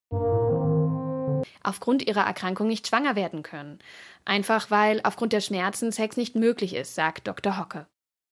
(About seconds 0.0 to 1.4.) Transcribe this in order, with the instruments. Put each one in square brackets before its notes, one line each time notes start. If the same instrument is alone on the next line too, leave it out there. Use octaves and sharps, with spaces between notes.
[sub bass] G2 [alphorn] A#3
[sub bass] A2
[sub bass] D#3 [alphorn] C4
[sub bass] D3